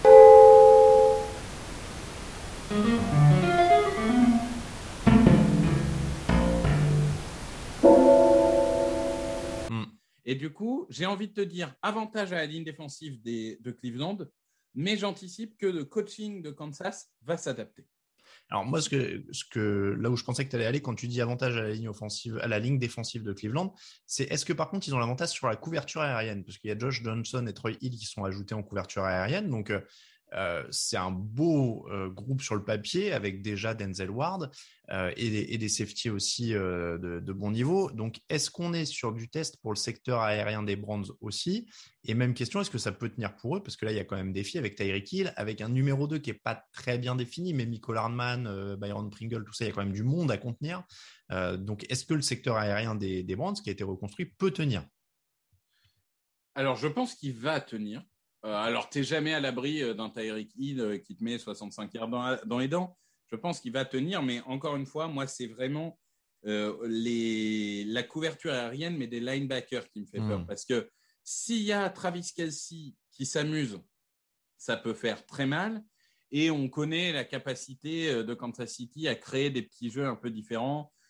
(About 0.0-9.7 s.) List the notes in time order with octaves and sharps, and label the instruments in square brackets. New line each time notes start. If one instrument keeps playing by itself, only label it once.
[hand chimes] A4 C5 G#5
[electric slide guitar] G#3
A#3
G2
D3
F#3
F4
F5
G#4
G4
A3
B3
A#3
[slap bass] B1 A3 B3
G1 E3 G#3 D4
C#2 E3
A#1
G1 F#2
[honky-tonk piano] C4 E4 F4 B4 C#5 A5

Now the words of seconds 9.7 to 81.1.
Mm. Et du coup, j'ai envie de te dire avantage à la ligne défensive des, de Cleveland, mais j'anticipe que le coaching de Kansas va s'adapter. Alors moi, ce que, ce que là où je pensais que tu allais aller quand tu dis avantage à la ligne offensive, à la ligne défensive de Cleveland, c'est est-ce que par contre ils ont l'avantage sur la couverture aérienne, parce qu'il y a Josh Johnson et Troy Hill qui sont ajoutés en couverture aérienne, donc euh, euh, c'est un beau euh, groupe sur le papier avec déjà Denzel Ward euh, et, des, et des safety aussi de, de, bon niveau. Donc, est-ce qu'on est sur du test pour le secteur aérien des Brands aussi? Et même question, est-ce que ça peut tenir pour eux? Parce que là, il y a quand même des défi avec Tyreek Hill, avec un numéro 2 qui est pas très bien défini, mais Michael Hardman, Byron Pringle, tout ça, il y a quand même du monde à contenir. donc, est-ce que le secteur aérien des, des Brands qui a été reconstruit peut tenir? Alors, je pense qu'il va tenir. Euh, alors, tu n'es jamais à l'abri euh, d'un Tyreek Hill euh, qui te met 65 yards dans, les dents. Je pense qu'il va tenir, mais encore une fois, moi, c'est vraiment les, la couverture aérienne, mais des linebackers qui me fait peur. Hmm. Parce que s'il y a Travis Kelsey qui s'amuse, ça peut faire très mal. Et on connaît la capacité de Kansas City à créer des petits jeux un peu différents.